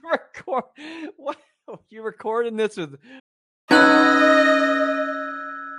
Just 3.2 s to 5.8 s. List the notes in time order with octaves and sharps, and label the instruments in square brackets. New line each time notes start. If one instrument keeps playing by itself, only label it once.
[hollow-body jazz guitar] C#4 B4 F#5 [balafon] D#4 [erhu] D#5 [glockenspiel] E6 F#6 G#6